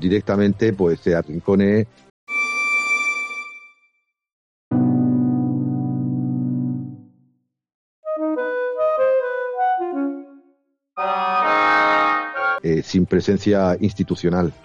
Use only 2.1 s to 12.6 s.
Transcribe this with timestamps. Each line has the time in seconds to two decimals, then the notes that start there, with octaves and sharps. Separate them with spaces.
2.29 D6
4.71 A2 C3 F#3 B3 D4 D#4
8.06 D#5
8.18 D#4
8.36 B4
8.76 D#5
8.98 C5
9.22 B4
9.56 F#5
9.80 F4
9.93 C#4
10.98 F#3 G3 D#6
11.42 G#3 A#3 C4 C#4 D#4
12.35 F2 C#5 G5 F6